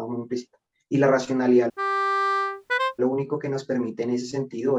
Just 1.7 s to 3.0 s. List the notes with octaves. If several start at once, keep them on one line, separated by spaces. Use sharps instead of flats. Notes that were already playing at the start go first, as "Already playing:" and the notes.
G4
B4
C5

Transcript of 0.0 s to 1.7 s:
muy implícita. Y la racionalidad